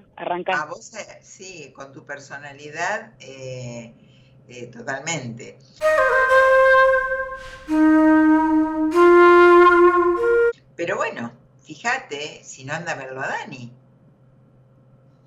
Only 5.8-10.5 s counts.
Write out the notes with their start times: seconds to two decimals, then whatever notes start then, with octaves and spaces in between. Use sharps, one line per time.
5.82 D#5
5.98 C5
6.09 A#4
6.13 C5
6.29 C5
7.69 D#4
8.93 F4
10.17 A#4